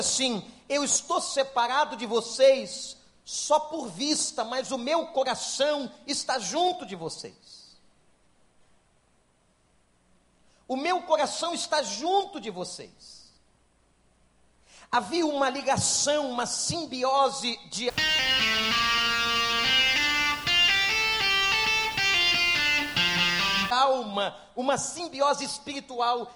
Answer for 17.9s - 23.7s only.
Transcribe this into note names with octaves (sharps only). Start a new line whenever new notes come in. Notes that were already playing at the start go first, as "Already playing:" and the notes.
D#4
C4
A3
A#3
C4
D4
F4
G4
A4
G4
A4
A4
G4
F4
F4
D4
F3
F3
G3